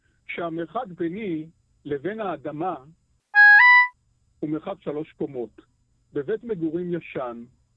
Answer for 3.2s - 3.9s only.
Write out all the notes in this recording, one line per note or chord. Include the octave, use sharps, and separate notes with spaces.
G#5
B5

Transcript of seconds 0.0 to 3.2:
שהמרחק ביני לבין האדמה